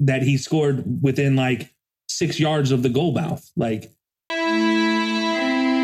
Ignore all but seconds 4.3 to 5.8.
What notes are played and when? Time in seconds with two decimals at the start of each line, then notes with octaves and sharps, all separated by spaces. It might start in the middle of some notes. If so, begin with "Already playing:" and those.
Already playing: E4 E5
4.46 A3
5.33 C4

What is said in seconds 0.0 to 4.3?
that he scored within like six yards of the goal mouth. Like